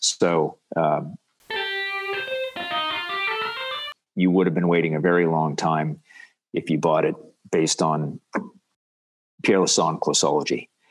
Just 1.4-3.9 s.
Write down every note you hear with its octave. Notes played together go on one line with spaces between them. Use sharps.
A4
G4
C5
C5
F4
D#4
F4
G4
A4
A#4
C5
D5